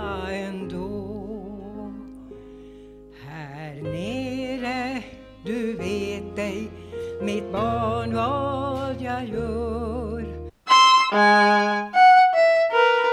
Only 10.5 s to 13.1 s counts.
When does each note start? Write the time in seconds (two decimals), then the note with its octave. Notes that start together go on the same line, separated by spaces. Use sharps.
10.68 C6 E6
11.12 G#3 G#5
11.95 F#5
12.34 E5
12.72 A#4 B4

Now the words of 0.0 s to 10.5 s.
ändå. Här nere, du vet dig, mitt barn, vad jag gör.